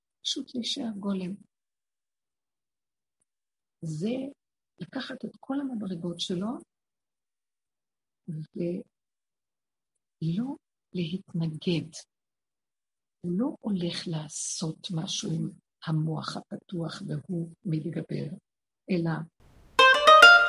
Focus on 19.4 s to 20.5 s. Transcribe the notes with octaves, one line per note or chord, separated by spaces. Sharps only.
C5
D5
D#5
F5